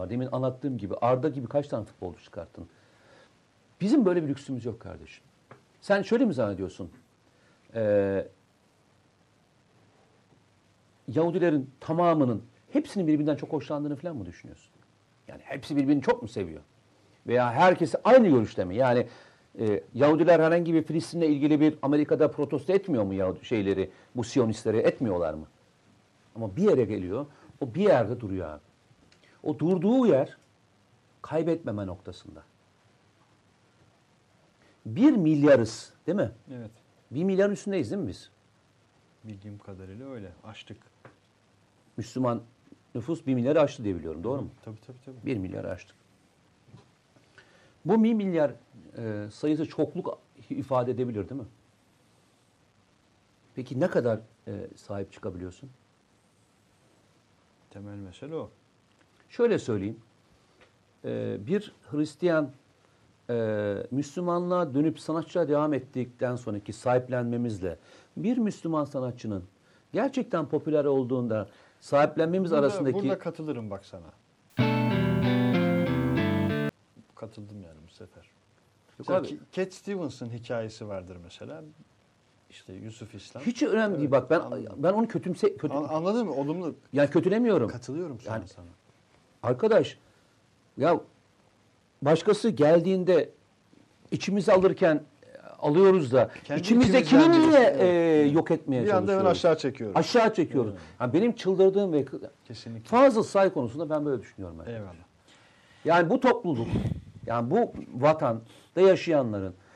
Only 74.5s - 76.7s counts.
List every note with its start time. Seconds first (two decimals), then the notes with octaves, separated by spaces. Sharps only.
74.59 B2 A3 D4 A4
74.91 E2 B2 G3
75.22 B2 G3 B3
75.53 A2 F3 C4 F4 C5
75.86 E2 C3 E3
76.17 G2 D3 A3 E4
76.49 D3 A3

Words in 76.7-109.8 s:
Katıldım yani bu sefer. Yok Mesela abi. Cat Stevens'ın hikayesi vardır mesela. İşte Yusuf İslam. Hiç önemli değil bak ben anladım. ben onu kötümse kötü An- anladın mı? Olumlu. yani kötülemiyorum. Katılıyorum sana Yani- sana. Arkadaş ya başkası geldiğinde içimizi alırken alıyoruz da Kendi içimizdekini içimizden niye e, evet. yok etmeye Bir anda hemen çalışıyoruz? aşağı çekiyoruz. Aşağı çekiyoruz. Ha, benim çıldırdığım ve Kesinlikle. fazla say konusunda ben böyle düşünüyorum. arkadaş. Eyvallah. Yani bu topluluk, yani bu vatanda yaşayanların